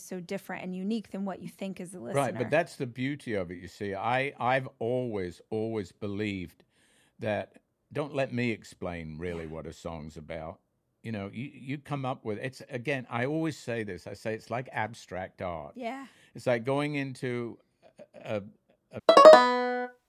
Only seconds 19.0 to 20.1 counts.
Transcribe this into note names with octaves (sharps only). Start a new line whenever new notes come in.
E5
C#5
D#5
B3